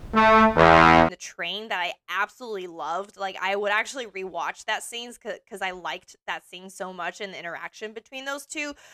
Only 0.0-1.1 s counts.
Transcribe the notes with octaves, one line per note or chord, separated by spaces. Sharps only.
A3
E2